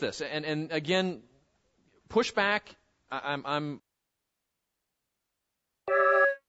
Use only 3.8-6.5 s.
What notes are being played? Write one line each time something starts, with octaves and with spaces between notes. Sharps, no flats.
G4 C#5 D5 E5